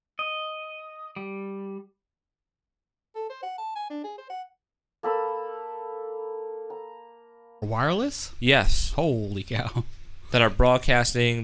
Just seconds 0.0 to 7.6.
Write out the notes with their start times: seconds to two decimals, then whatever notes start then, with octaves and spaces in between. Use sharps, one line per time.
0.19 D#5
1.16 G3
3.15 A4
3.30 C5
3.43 F#5
3.58 A5
3.75 G#5
3.90 D4
4.04 G#4
4.18 C5
4.30 F#5
5.03 A#3 A4 B5 E6
6.70 A#5